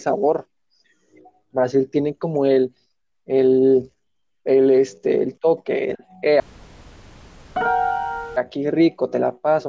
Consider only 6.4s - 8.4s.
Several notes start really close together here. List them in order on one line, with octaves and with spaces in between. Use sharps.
F#5 A#4 G5